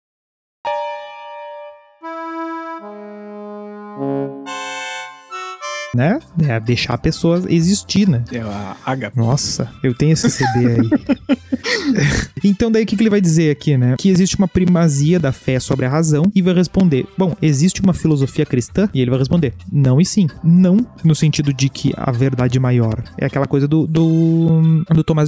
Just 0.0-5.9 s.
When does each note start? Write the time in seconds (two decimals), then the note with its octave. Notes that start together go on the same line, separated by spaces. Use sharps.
0.65 D5 G#5 A#5
2.03 E4
2.81 G#3
3.98 C#3
4.46 C5 F#5 A5
5.31 F#4 E6
5.62 D5 C6